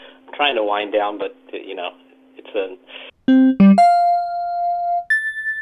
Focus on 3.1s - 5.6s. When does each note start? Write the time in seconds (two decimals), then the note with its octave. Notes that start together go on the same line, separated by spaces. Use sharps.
3.28 C4
3.60 G3
3.78 F5
5.10 A6